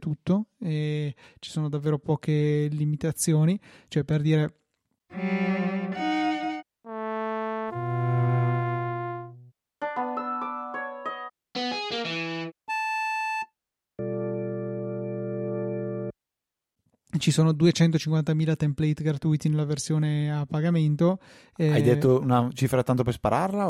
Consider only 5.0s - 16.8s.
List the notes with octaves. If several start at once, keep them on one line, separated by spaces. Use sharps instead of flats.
F#3 G3
D#4 F#5
A3
B2 F4
D4
B3
E6
D6
C#5
D#5
B3
G#4
A#3
E3
A5
B2 G3 F4 A4 D5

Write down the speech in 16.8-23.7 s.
ci sono 250.000 template gratuiti nella versione a pagamento. Hai detto una cifra tanto per spararla?